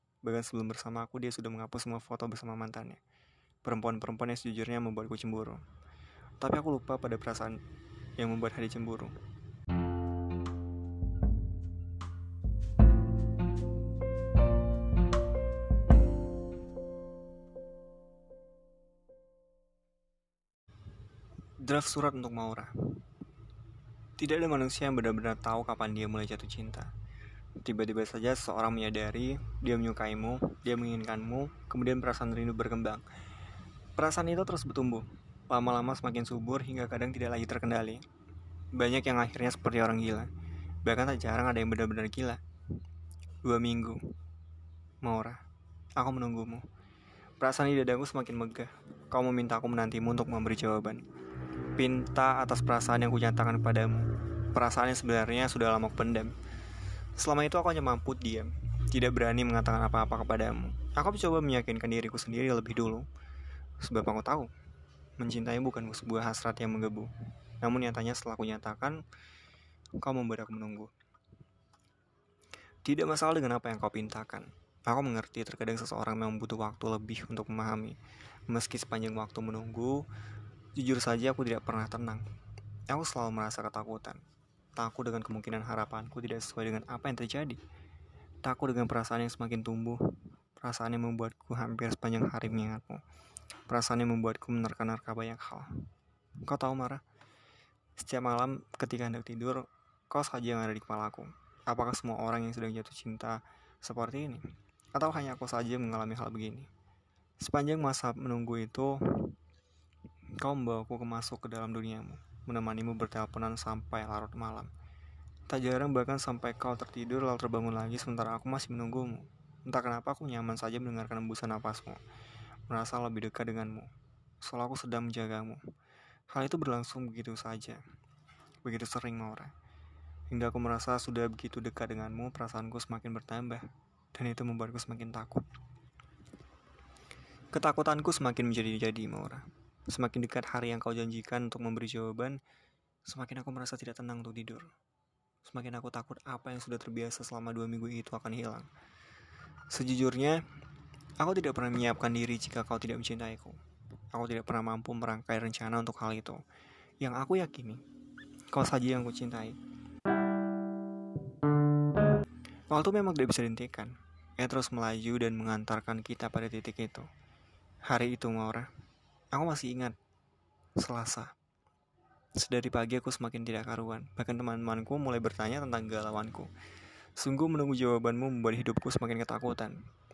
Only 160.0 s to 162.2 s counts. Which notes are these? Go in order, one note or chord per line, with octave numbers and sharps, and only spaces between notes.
G3 E4 F#5
D3
D2 G#3 D#5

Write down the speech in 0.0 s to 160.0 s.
Bahkan sebelum bersama aku, dia sudah menghapus semua foto bersama mantannya. Perempuan-perempuan yang sejujurnya membuatku cemburu. Tapi aku lupa pada perasaan yang membuat Hadi cemburu. Draft surat untuk Maura. Tidak ada manusia yang benar-benar tahu kapan dia mulai jatuh cinta. tiba-tiba saja seorang menyadari dia menyukaimu, dia menginginkanmu, kemudian perasaan rindu berkembang. Perasaan itu terus bertumbuh, lama-lama semakin subur hingga kadang tidak lagi terkendali. Banyak yang akhirnya seperti orang gila. Bahkan tak jarang ada yang benar-benar gila. Dua minggu. Maura, aku menunggumu. Perasaan di dadaku semakin megah. Kau meminta aku menantimu untuk memberi jawaban. Pinta atas perasaan yang kunyatakan kepadamu. Perasaan yang sebenarnya sudah lama pendam. Selama itu aku hanya mampu diam, tidak berani mengatakan apa-apa kepadamu. Aku mencoba meyakinkan diriku sendiri lebih dulu. Sebab aku tahu, mencintai bukan sebuah hasrat yang menggebu. Namun nyatanya setelah aku kau membuat aku menunggu. Tidak masalah dengan apa yang kau pintakan. Aku mengerti terkadang seseorang memang butuh waktu lebih untuk memahami. Meski sepanjang waktu menunggu, jujur saja aku tidak pernah tenang. Aku selalu merasa ketakutan. Takut dengan kemungkinan harapanku tidak sesuai dengan apa yang terjadi. Takut dengan perasaan yang semakin tumbuh. Perasaan yang membuatku hampir sepanjang hari mengingatmu. Perasaan yang membuatku menerka-nerka banyak hal. Kau tahu, Mara? Setiap malam ketika hendak tidur, kau saja yang ada di kepalaku. Apakah semua orang yang sedang jatuh cinta seperti ini? Atau hanya aku saja mengalami hal begini? Sepanjang masa menunggu itu, kau membawaku masuk ke dalam duniamu menemanimu berteleponan sampai larut malam. Tak jarang bahkan sampai kau tertidur lalu terbangun lagi sementara aku masih menunggumu. Entah kenapa aku nyaman saja mendengarkan embusan napasmu. Merasa lebih dekat denganmu. Soal aku sedang menjagamu. Hal itu berlangsung begitu saja. Begitu sering Maura. Hingga aku merasa sudah begitu dekat denganmu, perasaanku semakin bertambah. Dan itu membuatku semakin takut. Ketakutanku semakin menjadi-jadi, Maura. Semakin dekat hari yang kau janjikan untuk memberi jawaban, semakin aku merasa tidak tenang untuk tidur. Semakin aku takut apa yang sudah terbiasa selama dua minggu itu akan hilang. Sejujurnya, aku tidak pernah menyiapkan diri jika kau tidak mencintaiku. Aku tidak pernah mampu merangkai rencana untuk hal itu. Yang aku yakini, kau saja yang kucintai.